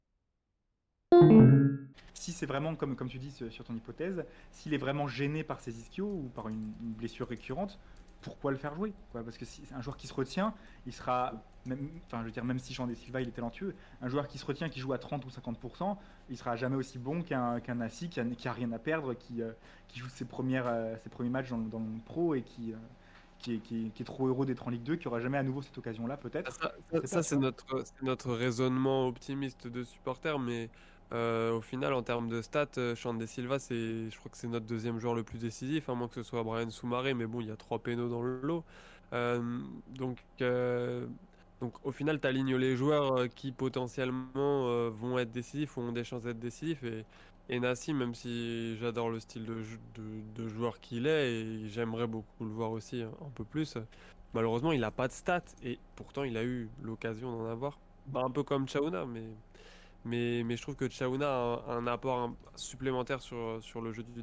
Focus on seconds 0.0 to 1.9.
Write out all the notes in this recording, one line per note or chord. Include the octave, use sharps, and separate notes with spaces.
F4
D#3
A3
C3
C#3